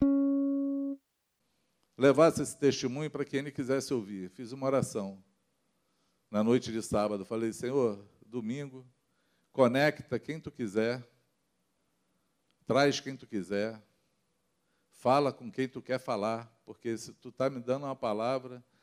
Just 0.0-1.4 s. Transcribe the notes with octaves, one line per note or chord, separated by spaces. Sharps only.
C#4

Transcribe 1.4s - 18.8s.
levasse esse testemunho para quem ele quisesse ouvir. Fiz uma oração na noite de sábado. Falei, Senhor, domingo, conecta quem tu quiser, traz quem tu quiser, fala com quem tu quer falar, porque se tu está me dando uma palavra